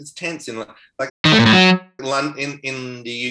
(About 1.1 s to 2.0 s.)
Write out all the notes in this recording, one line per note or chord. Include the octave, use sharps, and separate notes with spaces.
D#3
A3
A#2
A2
F#3